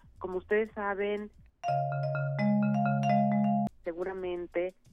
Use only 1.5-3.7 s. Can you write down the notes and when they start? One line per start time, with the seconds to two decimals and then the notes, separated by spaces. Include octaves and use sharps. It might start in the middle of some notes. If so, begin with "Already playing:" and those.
1.64 F5
1.68 C#3 D#5
1.92 C#3
2.03 D#5
2.15 C#3
2.39 G#3 D#5
2.63 C#3
2.74 F5
2.86 C#3
3.03 F5
3.09 G#3 D#5
3.32 G#3
3.44 F5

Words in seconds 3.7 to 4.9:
seguramente,